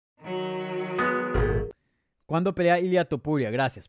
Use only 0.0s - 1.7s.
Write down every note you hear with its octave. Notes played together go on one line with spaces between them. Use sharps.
D#3 F#3
G#3 B3
D#1 G#1 B2 G#4 A#4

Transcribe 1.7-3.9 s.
¿Cuándo pelea Ilia Topuria? Gracias.